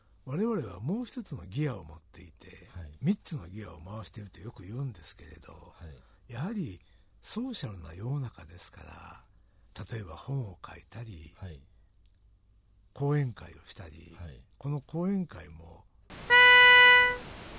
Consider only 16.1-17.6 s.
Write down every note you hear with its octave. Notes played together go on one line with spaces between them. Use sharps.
B4